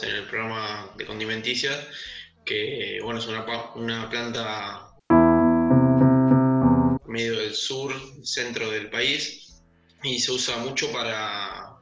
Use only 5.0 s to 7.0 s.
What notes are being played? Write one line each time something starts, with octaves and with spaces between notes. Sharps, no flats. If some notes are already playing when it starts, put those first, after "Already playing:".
E2 E4
E2
C3
C3
C3
E2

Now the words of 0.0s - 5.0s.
en el programa de condimenticias, que bueno, es una, una planta